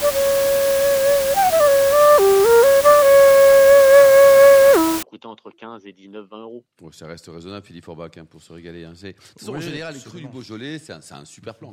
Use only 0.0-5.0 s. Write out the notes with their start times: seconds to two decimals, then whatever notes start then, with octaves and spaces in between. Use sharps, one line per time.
0.02 D5
0.13 C#5
1.35 G5
1.43 F#5
1.51 E5
1.60 D5
1.67 C#5
1.92 D5
2.19 G4
2.45 A#4
2.63 C#5
2.83 D5
3.02 C#5
4.75 E4